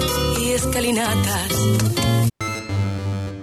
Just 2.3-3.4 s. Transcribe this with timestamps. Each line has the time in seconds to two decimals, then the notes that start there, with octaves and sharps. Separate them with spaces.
2.41 A2 E6 C7
2.69 G2